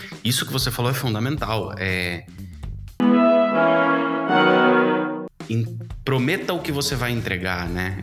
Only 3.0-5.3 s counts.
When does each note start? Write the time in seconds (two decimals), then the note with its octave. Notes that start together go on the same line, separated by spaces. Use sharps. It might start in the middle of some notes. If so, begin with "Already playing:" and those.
Already playing: E3 G#3 B3
3.12 E5
3.52 E3 A#3 C#4
4.29 D#3 F#3 B3 F#5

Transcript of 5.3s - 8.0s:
prometa o que você vai entregar, né?